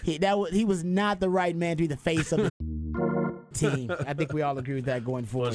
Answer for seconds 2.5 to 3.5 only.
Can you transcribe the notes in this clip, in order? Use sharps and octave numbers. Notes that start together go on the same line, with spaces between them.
D#2
D#3 F#3 A#3 F4